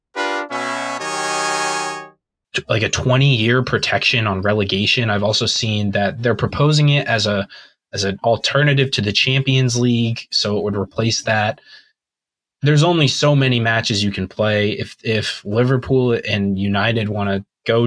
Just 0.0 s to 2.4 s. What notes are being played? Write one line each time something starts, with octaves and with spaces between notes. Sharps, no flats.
D4 F4 G4 A#4 B4
B2 C#4 E5
D#3 F#3 G4 C#5 D#5 G#5